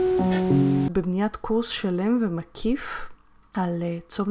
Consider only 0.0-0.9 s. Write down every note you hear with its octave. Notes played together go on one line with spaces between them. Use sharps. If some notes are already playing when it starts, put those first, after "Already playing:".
Already playing: F#4
F#3
C#3